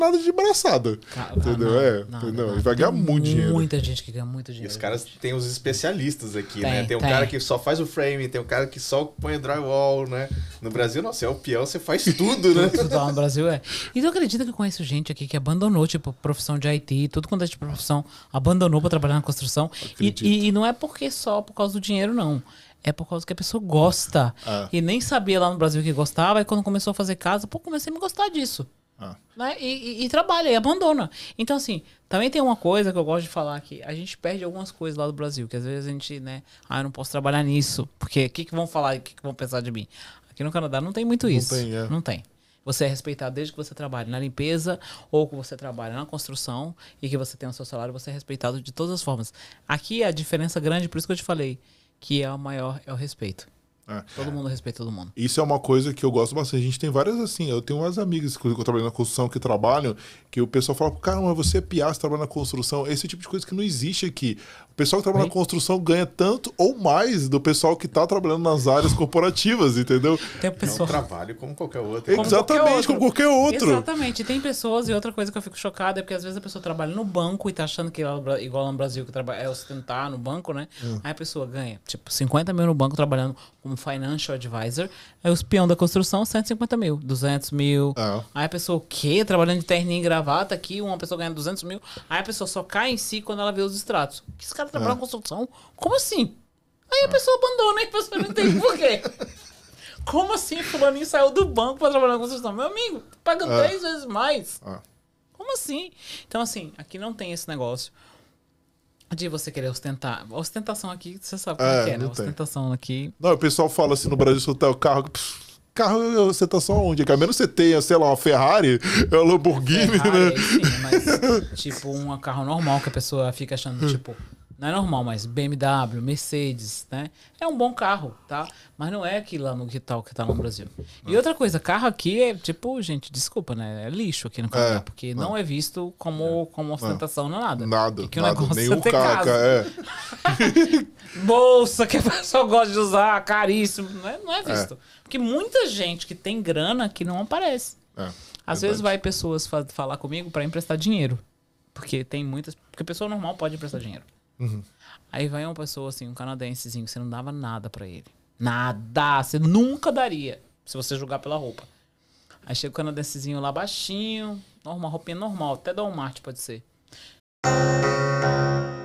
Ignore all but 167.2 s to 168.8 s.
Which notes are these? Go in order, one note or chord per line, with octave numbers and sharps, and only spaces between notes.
C#2 C4
C#3
C#2